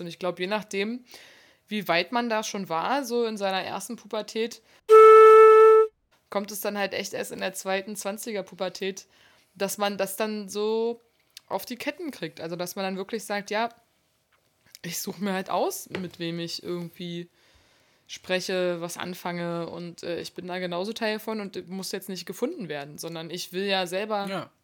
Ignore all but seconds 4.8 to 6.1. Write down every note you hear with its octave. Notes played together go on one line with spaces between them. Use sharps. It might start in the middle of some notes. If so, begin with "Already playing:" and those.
A4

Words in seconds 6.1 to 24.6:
kommt es dann halt echt erst in der zweiten 20er-Pubertät, dass man das dann so auf die Ketten kriegt. Also, dass man dann wirklich sagt, ja, ich suche mir halt aus, mit wem ich irgendwie spreche, was anfange und äh, ich bin da genauso Teil von und muss jetzt nicht gefunden werden, sondern ich will ja selber ja.